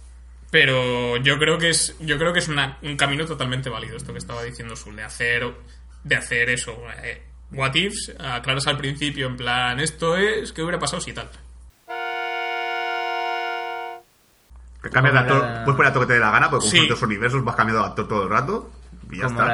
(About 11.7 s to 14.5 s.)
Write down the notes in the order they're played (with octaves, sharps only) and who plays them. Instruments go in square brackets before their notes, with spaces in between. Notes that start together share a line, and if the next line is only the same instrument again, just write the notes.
[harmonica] F4 A#4 F#5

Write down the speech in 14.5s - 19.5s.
Cambias de actor, puedes poner el actor que te dé la gana, porque Sí. con otros universos vas cambiando de actor todo el rato. Y ya Como está.